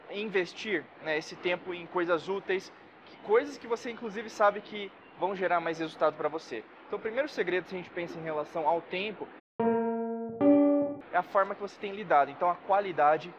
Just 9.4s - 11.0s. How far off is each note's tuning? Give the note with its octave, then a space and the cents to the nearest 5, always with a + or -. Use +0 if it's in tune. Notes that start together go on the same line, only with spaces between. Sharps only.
A#3 -35 A#4 +0
D4 -35 G4 +0